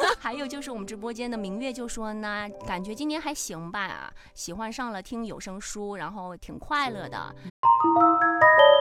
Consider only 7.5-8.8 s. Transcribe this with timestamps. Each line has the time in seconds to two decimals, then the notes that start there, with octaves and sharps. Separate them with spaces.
7.63 A#5 C6
7.80 E4 D#6
7.96 F5 E6
8.22 G#6
8.41 D#5 B5 D#6 A#6
8.58 C#5 D5 A5 G7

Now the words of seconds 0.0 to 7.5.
还有就是我们直播间的明月就说呢，感觉今年还行吧，喜欢上了听有声书，然后挺快乐的。